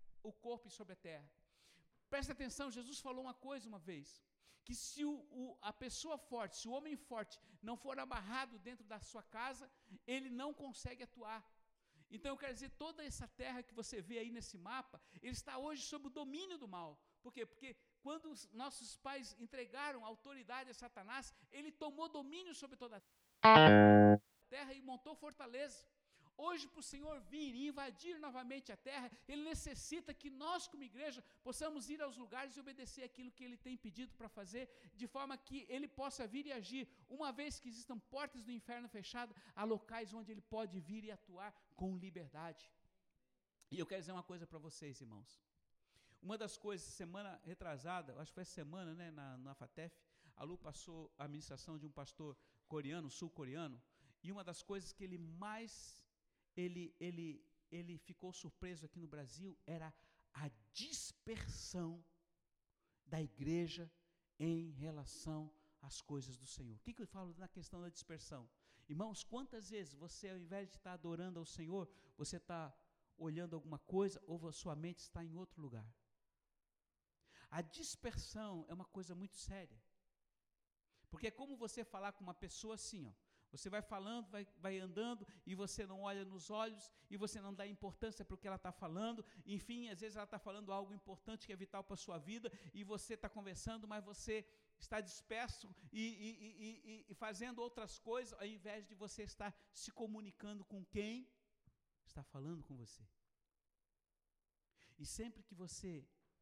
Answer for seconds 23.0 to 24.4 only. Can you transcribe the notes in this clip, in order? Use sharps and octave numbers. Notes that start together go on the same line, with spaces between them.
A3
D#3
G#2